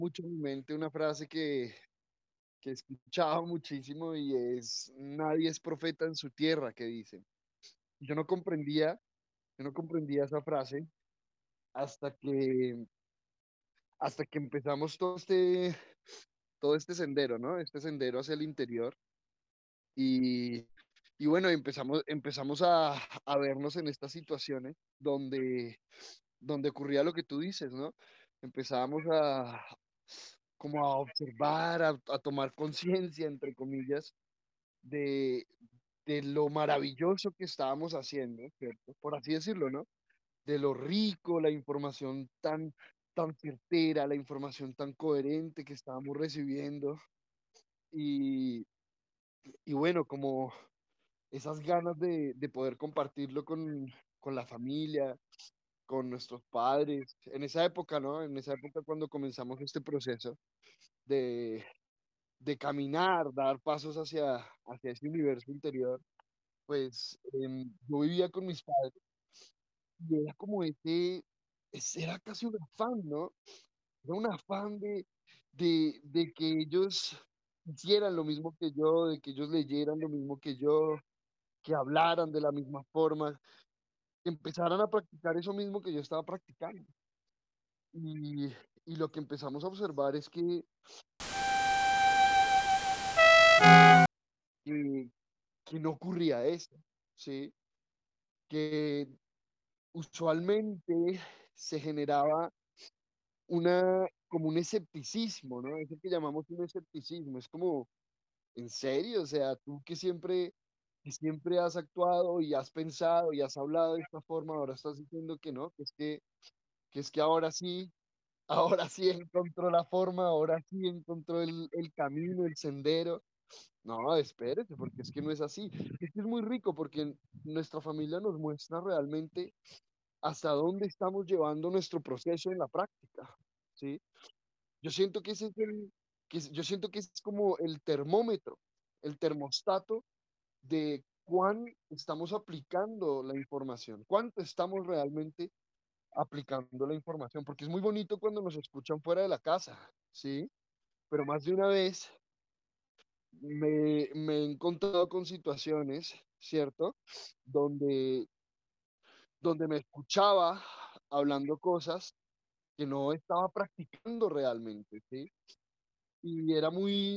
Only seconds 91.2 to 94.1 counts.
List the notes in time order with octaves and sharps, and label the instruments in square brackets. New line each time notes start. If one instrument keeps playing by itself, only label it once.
[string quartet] G5
[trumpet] E5
[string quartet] E3 C4 G4 [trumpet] G#4 [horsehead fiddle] F#5